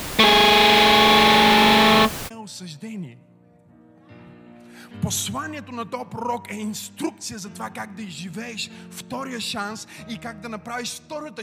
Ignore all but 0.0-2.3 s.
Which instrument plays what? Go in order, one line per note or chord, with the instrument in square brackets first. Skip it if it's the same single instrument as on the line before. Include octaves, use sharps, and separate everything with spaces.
[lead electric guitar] A3 G#4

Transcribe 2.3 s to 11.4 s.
е осъждение. Посланието на този пророк е инструкция за това как да изживееш втория шанс и как да направиш втората